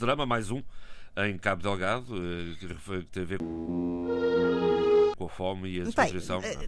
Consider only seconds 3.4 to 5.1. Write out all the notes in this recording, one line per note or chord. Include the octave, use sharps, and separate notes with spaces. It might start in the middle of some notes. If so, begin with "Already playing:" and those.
Already playing: E2
F2
A#4
F2 G#4
F2
E2 G#4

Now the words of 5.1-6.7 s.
com a fome e a desnutrição. Bem,